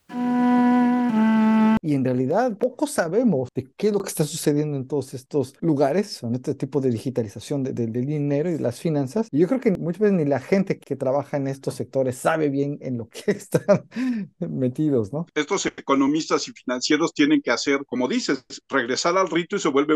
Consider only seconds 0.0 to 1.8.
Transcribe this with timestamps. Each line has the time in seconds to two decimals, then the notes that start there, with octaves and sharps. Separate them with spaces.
0.14 B3
1.13 A3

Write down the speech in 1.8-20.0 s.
y en realidad poco sabemos de qué es lo que está sucediendo en todos estos lugares, en este tipo de digitalización del dinero y de las finanzas. Y yo creo que muchas veces ni la gente que trabaja en estos sectores sabe bien en lo que están metidos, ¿no? Estos economistas y financieros tienen que hacer, como dices, regresar al rito y se vuelve